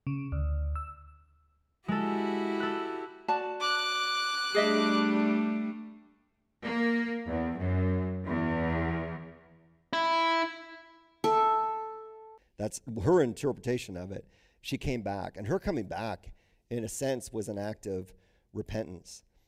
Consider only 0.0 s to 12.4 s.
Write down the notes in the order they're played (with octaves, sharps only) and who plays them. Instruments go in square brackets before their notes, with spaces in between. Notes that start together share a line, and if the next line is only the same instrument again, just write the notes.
[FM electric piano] C#3
D2
E6
[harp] G#3 A4 [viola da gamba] E4 F#4 G4
[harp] A4 F#6
[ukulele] F#4 D5 A5
[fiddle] D6 F#6
[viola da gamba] G3 A3 D4 [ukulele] G#4 D#5 E5
[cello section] A#3
E2
F#2
E2
[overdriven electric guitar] E4
[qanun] A4 E5